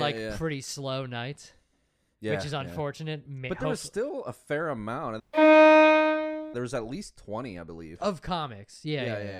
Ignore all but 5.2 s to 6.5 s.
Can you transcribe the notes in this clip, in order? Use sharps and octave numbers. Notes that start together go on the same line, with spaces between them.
D#4